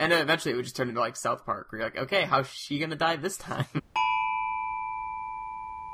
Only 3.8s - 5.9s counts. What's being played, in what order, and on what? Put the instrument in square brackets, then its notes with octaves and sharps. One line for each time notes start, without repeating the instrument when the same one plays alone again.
[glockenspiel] A5 B5 D7